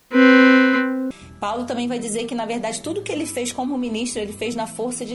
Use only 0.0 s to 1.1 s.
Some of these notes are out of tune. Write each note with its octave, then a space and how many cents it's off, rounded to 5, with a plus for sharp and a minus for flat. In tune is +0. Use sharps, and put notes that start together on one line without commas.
C4 +0 B4 +0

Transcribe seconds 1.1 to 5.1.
Paulo também vai dizer que, na verdade, tudo que ele fez como ministro, ele fez na força de